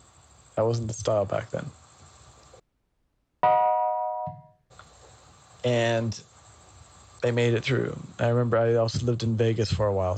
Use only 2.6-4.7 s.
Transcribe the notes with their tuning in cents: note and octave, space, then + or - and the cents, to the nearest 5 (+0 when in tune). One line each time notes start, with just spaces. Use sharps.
D#5 +0 F#5 -20 B5 -45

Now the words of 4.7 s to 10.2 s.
And they made it through. I remember I also lived in Vegas for a while.